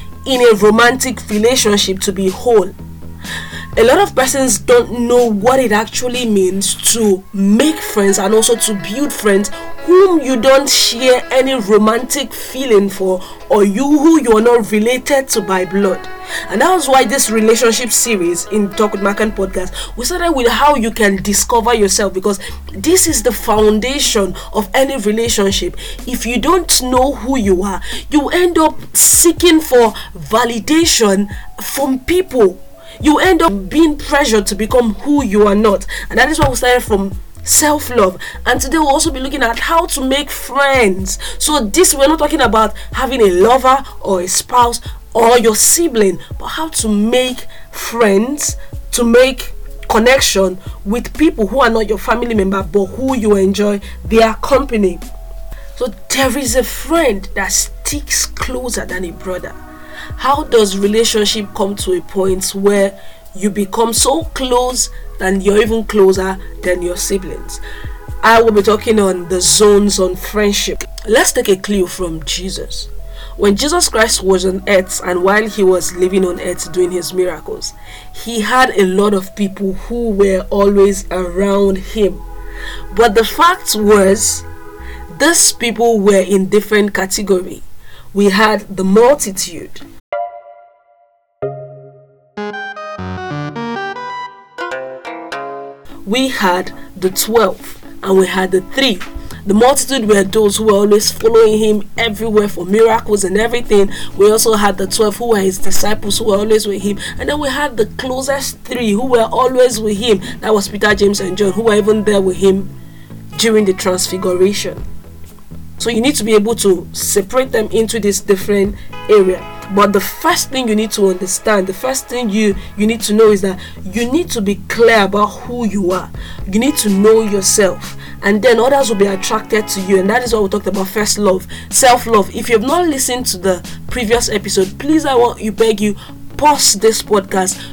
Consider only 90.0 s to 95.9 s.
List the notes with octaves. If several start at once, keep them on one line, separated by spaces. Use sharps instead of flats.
D5 F5 B5
C#3 D#5 F5
G#3
G5
D#5
F#2
F#4
D3
A#3
G4
B4
B5
F4 B4
C3
E3 A#3
C#3 G#3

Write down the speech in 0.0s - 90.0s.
in a romantic relationship to be whole a lot of persons don't know what it actually means to make friends and also to build friends whom you don't share any romantic feeling for or you who you are not related to by blood. And that was why this relationship series in Talk with Macanne podcast we started with how you can discover yourself because this is the foundation of any relationship. If you don't know who you are, you end up seeking for validation from people you end up being pressured to become who you are not. And that is why we started from self love. And today we'll also be looking at how to make friends. So, this we're not talking about having a lover or a spouse or your sibling, but how to make friends, to make connection with people who are not your family member but who you enjoy their company. So, there is a friend that sticks closer than a brother how does relationship come to a point where you become so close and you're even closer than your siblings? I will be talking on the zones on friendship. Let's take a clue from jesus. When jesus christ was on earth and while he was living on earth doing his miracles he had a lot of people who were always around him. But the fact was these people were in different category we had the multitude